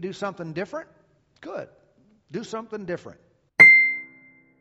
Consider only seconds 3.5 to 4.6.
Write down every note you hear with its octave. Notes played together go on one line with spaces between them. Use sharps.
C7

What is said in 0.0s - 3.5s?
do something different, good. Do something different.